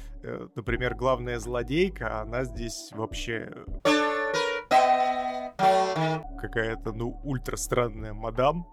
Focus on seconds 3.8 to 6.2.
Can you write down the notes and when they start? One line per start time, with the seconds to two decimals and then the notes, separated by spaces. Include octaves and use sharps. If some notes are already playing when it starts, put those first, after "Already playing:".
3.85 D4 A4 C#5
4.34 A#4 B4
4.71 B3 D#5 E5
5.59 F#3 A3
5.96 D#3